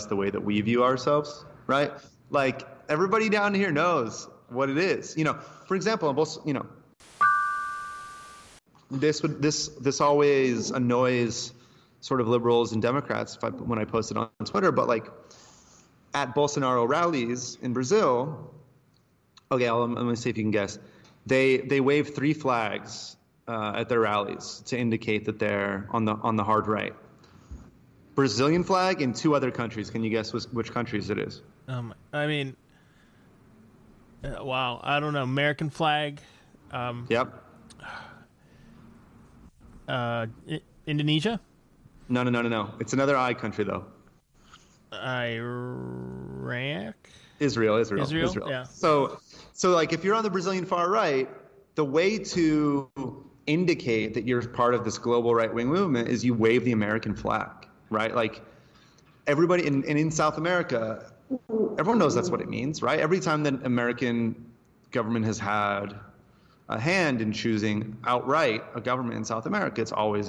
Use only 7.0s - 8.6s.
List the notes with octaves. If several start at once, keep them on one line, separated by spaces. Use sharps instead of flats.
D6 F#6 G6